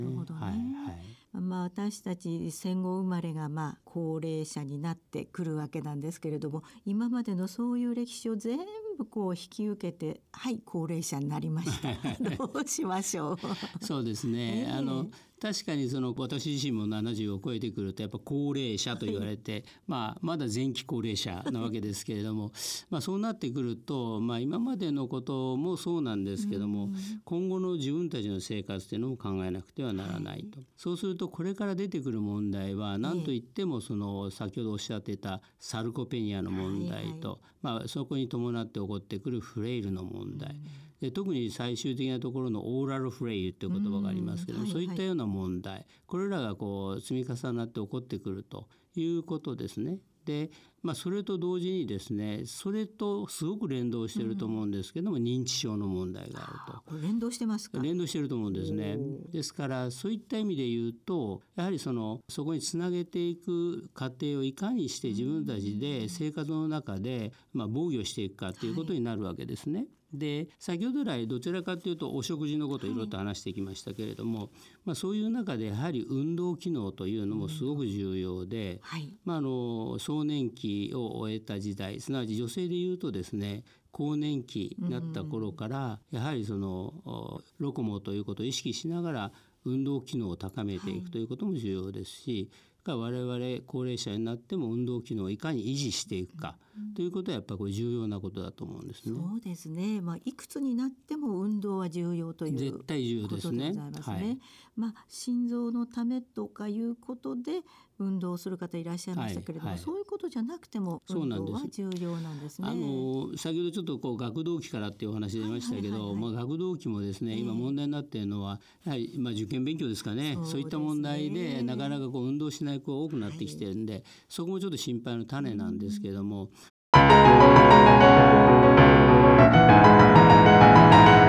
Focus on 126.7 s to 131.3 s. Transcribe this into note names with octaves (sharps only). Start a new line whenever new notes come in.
C#2 B5
G#3 A#5
B2 G#5
C#4 B5
C#2 B5
G#3 A#5
B2 G#5
C#4 F#5
C#2
G#3
B2
C#4
C#2
G#3
B2
C#4
A#1 E5
E3 F#5
G#2 G#5
G#3 B5
A#1 B5
E3 A#5
G#2 A#5
G#3 F#5
A#1 G#5
E3 B5
G#2 A#5
G#3 F#5